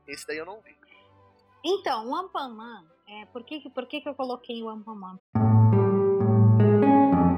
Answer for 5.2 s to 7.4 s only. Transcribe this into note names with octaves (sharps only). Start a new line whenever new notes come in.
A2
G3
A2
G#3
C#4
F2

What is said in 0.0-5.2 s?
Esse daí eu não vi. Então, o Ampaman, é, por, que, por que, que eu coloquei o Ampaman?